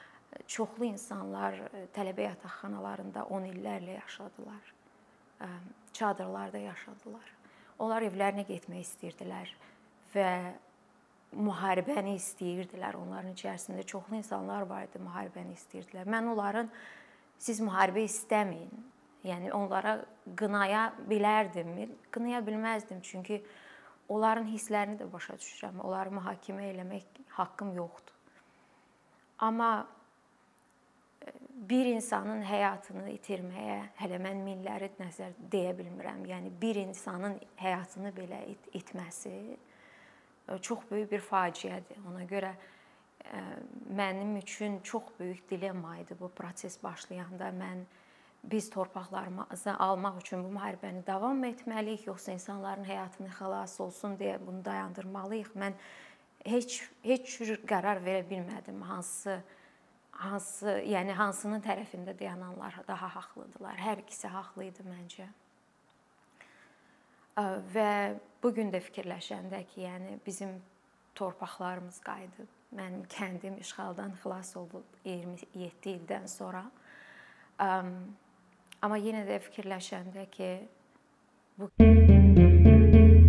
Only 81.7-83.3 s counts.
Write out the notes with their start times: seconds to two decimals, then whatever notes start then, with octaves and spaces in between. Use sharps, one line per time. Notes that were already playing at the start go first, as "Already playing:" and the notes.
81.80 E2 A3
82.08 C#3 G3
82.36 E2 F3
82.65 C#3 A3
82.93 E2 A3